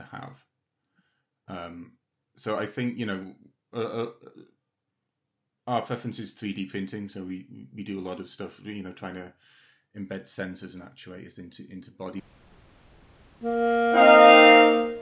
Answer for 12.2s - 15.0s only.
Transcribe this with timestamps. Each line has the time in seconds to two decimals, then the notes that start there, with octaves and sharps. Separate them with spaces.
13.44 A#3
13.94 C4 D#4 F5